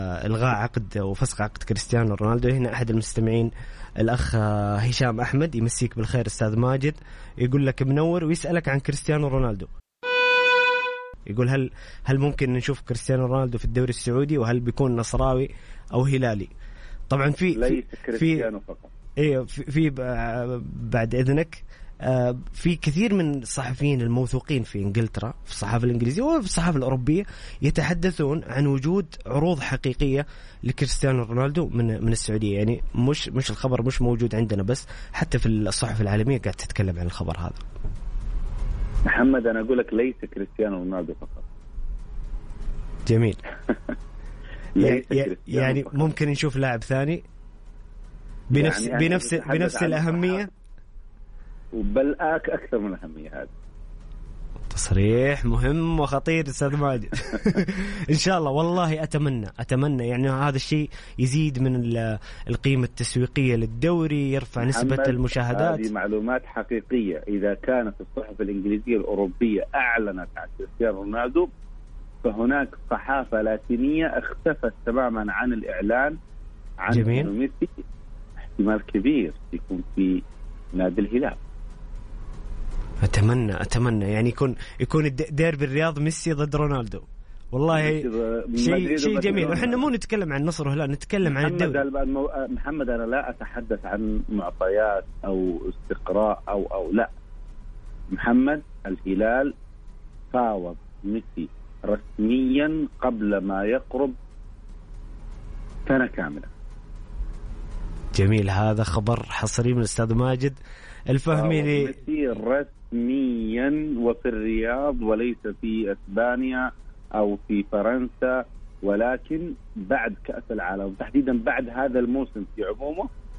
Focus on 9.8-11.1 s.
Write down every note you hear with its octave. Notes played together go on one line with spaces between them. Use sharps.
B4